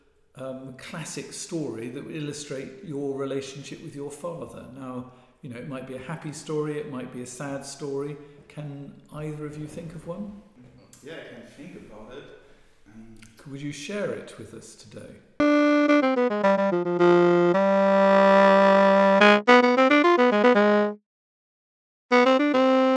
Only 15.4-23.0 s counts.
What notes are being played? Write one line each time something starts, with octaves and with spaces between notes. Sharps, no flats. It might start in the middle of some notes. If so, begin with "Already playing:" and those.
Already playing: D4
D4
C4
B3
G#3
G3
G3
F3
F3
F3
G3
G#3
B3
B3
C4
D4
F4
B3
G#3
B3
G#3
B3
C4
D4
C4